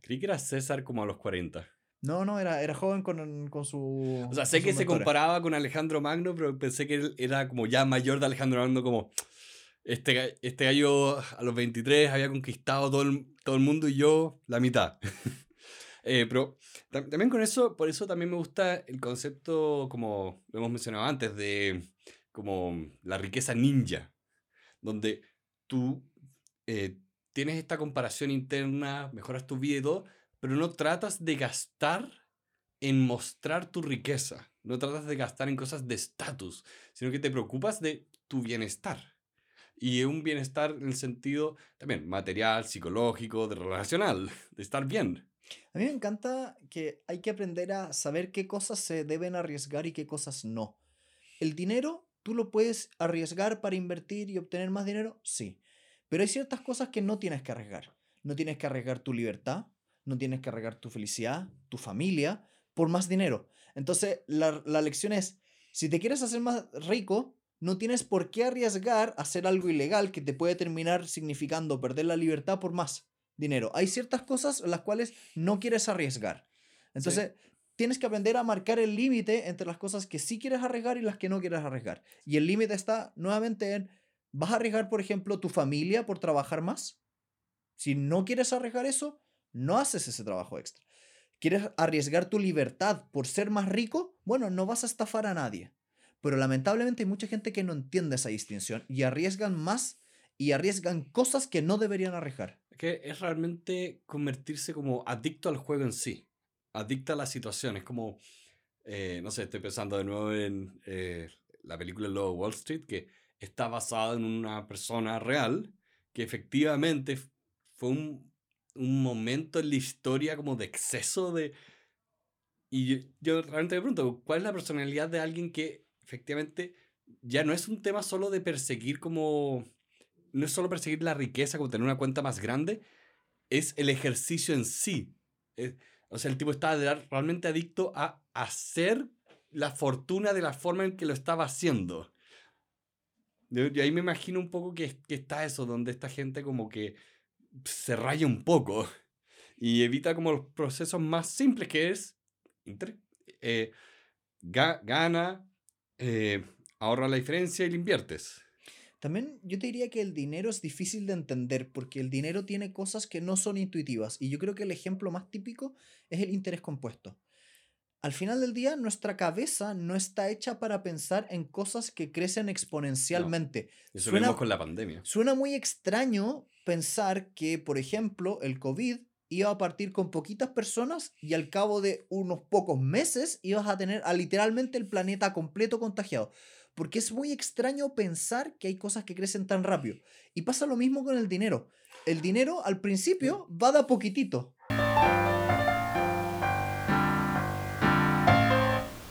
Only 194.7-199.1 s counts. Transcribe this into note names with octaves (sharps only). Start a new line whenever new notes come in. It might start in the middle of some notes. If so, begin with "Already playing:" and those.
Already playing: A1
D5
A5
G2 F3 G5
D5
A1 F5
D5
F5
G2 F3 G5
G1 G5
F2 D3 G3
G1
F2 D3 G3
A1 F5
C5